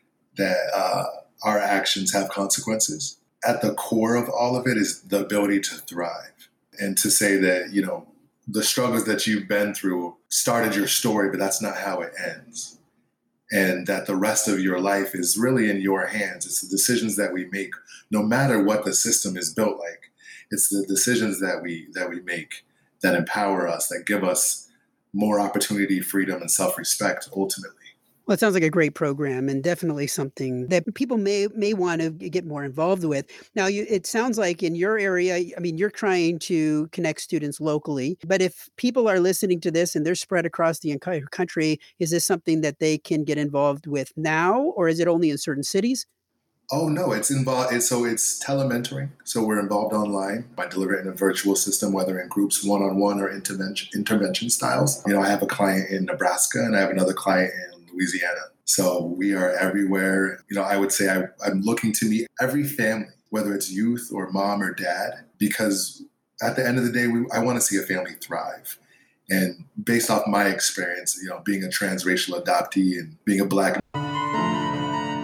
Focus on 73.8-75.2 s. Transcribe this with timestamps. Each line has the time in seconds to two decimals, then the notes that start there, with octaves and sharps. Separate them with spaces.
73.94 D3 B5
74.14 C6
74.33 F3 A3 A#5
74.54 B5
74.73 D3 B5
74.93 A#5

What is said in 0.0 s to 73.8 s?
that uh, our actions have consequences. At the core of all of it is the ability to thrive and to say that, you know, the struggles that you've been through started your story, but that's not how it ends and that the rest of your life is really in your hands. It's the decisions that we make, no matter what the system is built like. It's the decisions that we that we make that empower us, that give us more opportunity, freedom, and self-respect ultimately. Well, it sounds like a great program and definitely something that people may may want to get more involved with. Now, you, it sounds like in your area, I mean, you're trying to connect students locally, but if people are listening to this and they're spread across the entire country, is this something that they can get involved with now, or is it only in certain cities? Oh no, it's involved. so it's telementoring. So we're involved online by delivering a virtual system, whether in groups, one-on-one, or intervention intervention styles. You know, I have a client in Nebraska, and I have another client in Louisiana. So we are everywhere. You know, I would say I, I'm looking to meet every family, whether it's youth or mom or dad, because at the end of the day, we, I want to see a family thrive. And based off my experience, you know, being a transracial adoptee and being a black